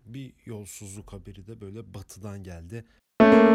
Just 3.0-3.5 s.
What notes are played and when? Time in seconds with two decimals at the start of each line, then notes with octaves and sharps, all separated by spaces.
3.20 A3 C#4
3.32 A#3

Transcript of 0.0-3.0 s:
Bir yolsuzluk haberi de böyle batıdan geldi.